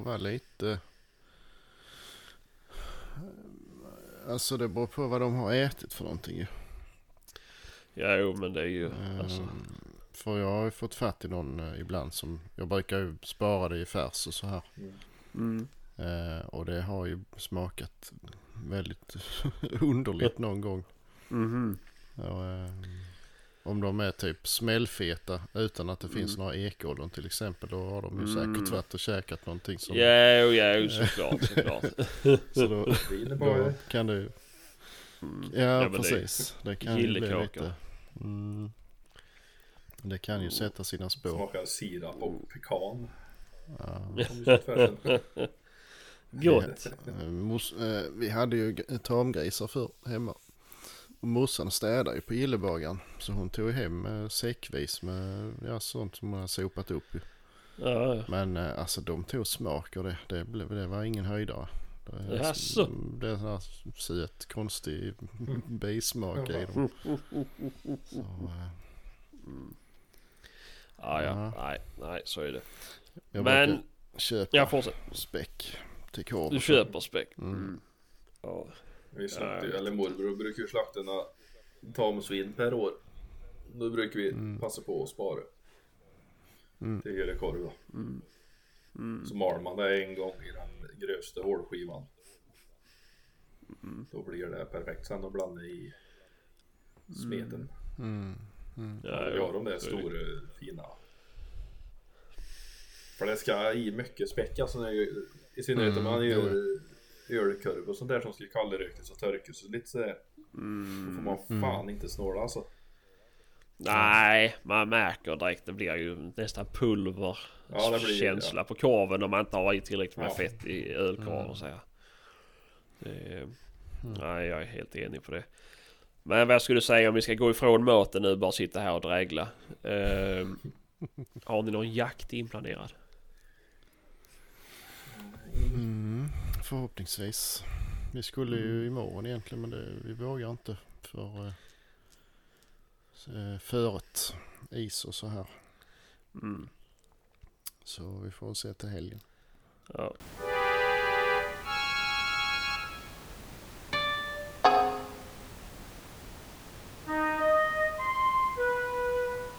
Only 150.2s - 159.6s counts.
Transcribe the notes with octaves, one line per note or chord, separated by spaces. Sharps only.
G4 G#4 B4 D5
G#5 C#6 E6 F6
D5
C4 G#4 F#5
D#4
D#5
C6
B4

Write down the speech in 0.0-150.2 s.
vara lite... Alltså det beror på vad de har ätit för någonting ju. ja, jo, men det är ju... Alltså, Ehm, För jag har ju fått fatt i någon eh, ibland som... Jag brukar ju spara det i färs och så här. mm. Eh, och det har ju smakat väldigt underligt någon gång. Mhm. Ja, ehm, om de är typ smällfeta utan att det finns några ekollon till exempel. Då har de ju Mm. säkert varit och käkat någonting som... Ja, ja, såklart, såklart. Så då, då kan det ju... Mm. Ja, Ja, men det- precis. Det, kan ju bli lite... Mm, det kan ju sätta sina spår. Smakar sirap och pekan. Ja. Du. Gott. Eh, eh, vi hade ju g- tamgrisar för hemma. Och morsan städade ju på gillebagaren. Så hon tog hem eh, säckvis med ja, sånt som hon hade sopat upp. ju. Ja, ja. Men eh, alltså de tog smak och det, det, blev, det var ingen höjdare. Det är, Jaså? det är sån här söt konstig bismak i dem. Så, eh, Ja, ja. Nej, nej, så är det. jag Men, köpa jag fortsätt. späck till korv. Du köper späck. Mm. Ja. Vi slaktar ju, Ja, eller morbror brukar ju slakta några tamsvin per år. Då brukar vi Mm. passa på att spara. Det gör det korv då. Mm. Så mal man det en gång i den grövsta hålskivan. Mm. Då blir det perfekt sen att blanda i smeten. Mm. Ja, vi har de där stora fina. För det ska i mycket späck alltså. När I synnerhet om man Mm, gör ölkorv och sånt där som ska kallrökas och torkas och lite sådär. Mm. Då får man fan inte snåla alltså. Nej, man märker direkt. Det blir ju nästan pulver Ja, det blir- känsla på korven om man inte har i tillräckligt med Ja. fett i ölkorven. Så här. Det är, Nej, jag är helt enig på det. Men vad jag skulle säga om vi ska gå ifrån maten nu bara sitta här och drägla. Ehm, har ni någon jakt inplanerad? Mm, förhoppningsvis. Vi skulle ju imorgon egentligen men det, vi vågar inte för eh, eh, föret is och så här. Mm. Så vi får se till helgen. Ja,